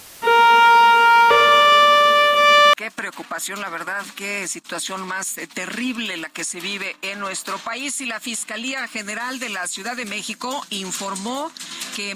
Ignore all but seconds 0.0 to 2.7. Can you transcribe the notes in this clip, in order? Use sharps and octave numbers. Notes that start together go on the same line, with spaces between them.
A#4
D5
D5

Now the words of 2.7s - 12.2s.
qué preocupación, la verdad, qué situación más eh, terrible la que se vive en nuestro país. Y la Fiscalía General de la Ciudad de México informó que